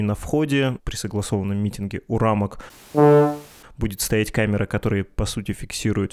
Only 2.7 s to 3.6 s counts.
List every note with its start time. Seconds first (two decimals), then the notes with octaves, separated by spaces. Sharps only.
2.96 D3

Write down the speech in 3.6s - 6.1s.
будет стоять камера, которая, по сути, фиксирует